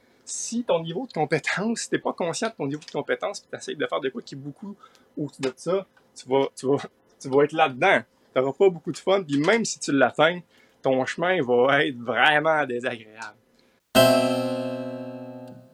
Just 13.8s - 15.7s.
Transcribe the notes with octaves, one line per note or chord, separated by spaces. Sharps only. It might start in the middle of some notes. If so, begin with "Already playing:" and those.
B2 C4 E5 C6